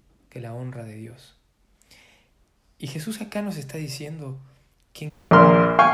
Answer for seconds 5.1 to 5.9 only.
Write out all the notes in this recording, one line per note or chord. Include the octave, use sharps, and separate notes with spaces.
A#1 A#2 A#4 C6 F6
F5 G5 G#5 C#6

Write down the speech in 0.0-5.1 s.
que la honra de Dios. Y Jesús acá nos está diciendo, quien